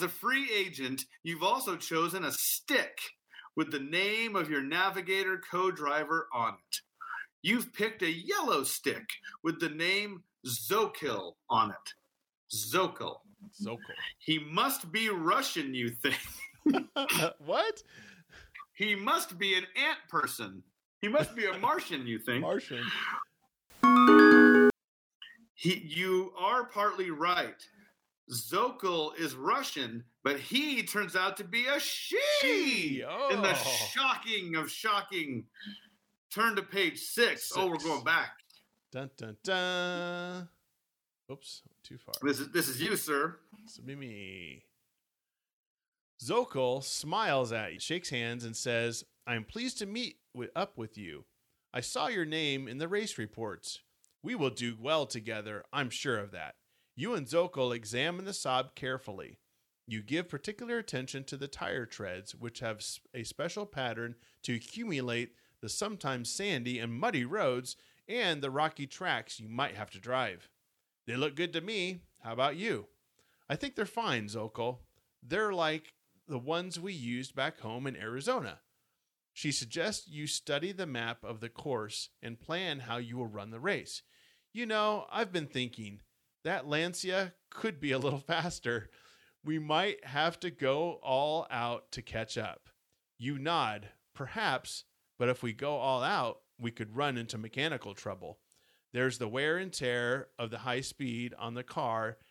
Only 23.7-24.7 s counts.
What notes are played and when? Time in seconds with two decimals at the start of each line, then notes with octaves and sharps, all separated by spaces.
23.83 B3 C#6
23.96 D#6
24.07 D#4 G#4 F#6
24.19 G#6
24.31 B3 F#6
24.55 G#4